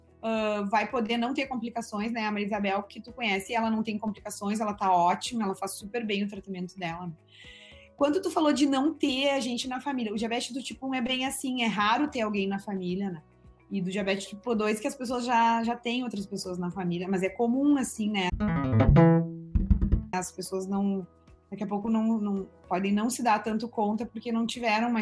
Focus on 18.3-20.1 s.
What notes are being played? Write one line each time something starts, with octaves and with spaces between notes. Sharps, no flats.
A3
G#3
E3
C#3
C3
A2
C3
C#3
E3
E3
F#3
A3
G#3
A3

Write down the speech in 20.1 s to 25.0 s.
As pessoas não daqui a pouco não, não podem não se dar tanto conta porque não tiveram uma